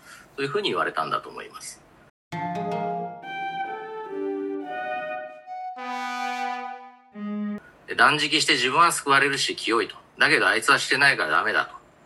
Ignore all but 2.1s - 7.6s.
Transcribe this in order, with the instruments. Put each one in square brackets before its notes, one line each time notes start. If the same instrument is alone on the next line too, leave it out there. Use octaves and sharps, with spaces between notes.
[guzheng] F3
G#3
A#3
[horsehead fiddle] G5
A4
D4 G4
D#5 F#5
[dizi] F#5
[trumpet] B3 [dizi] G5
[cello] G#3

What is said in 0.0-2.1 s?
というふうに言われたんだと思います。